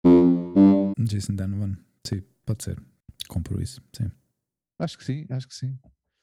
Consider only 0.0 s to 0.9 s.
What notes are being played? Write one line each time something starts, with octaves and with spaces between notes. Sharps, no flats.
F2
G2